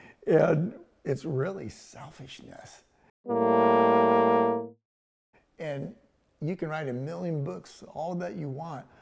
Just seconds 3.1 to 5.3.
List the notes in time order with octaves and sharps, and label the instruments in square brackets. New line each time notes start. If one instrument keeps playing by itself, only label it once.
[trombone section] A2 G3 A#3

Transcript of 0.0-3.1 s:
and it's really selfishness.